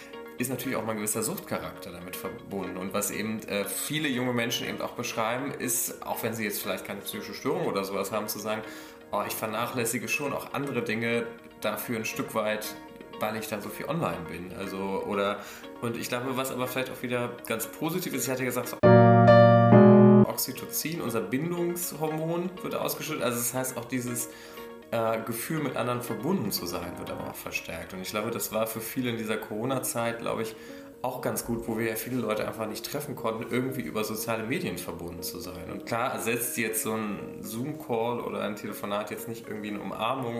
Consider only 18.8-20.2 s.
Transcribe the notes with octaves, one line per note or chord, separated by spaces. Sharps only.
A#2 F#3 A#3 D5
D5
B2 G#3 D5